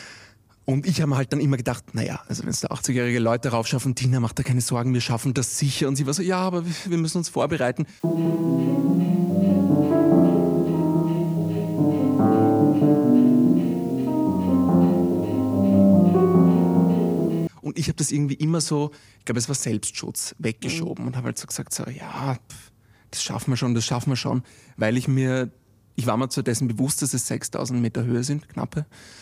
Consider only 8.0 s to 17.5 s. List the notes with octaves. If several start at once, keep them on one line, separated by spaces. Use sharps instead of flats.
E3
E3
C3
C#4
F3
F3
G2
C#4
D3
E4
F2
G#3
E3
D#4
E3
E3
G#2
G#2
D3
C4
A2
D4
D3
D3
B2
E4
F2
A#3
C3
D#4
F#2
C4
F2
F2
G#2
C4
G2
G2
F3
F#4
F2
A#3
F2
G#3
E3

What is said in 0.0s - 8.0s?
Und ich habe halt dann immer gedacht, naja, also wenn es da 80-jährige Leute raufschaffen, Tina, macht da keine Sorgen, wir schaffen das sicher. Und sie war so, ja, aber wir müssen uns vorbereiten.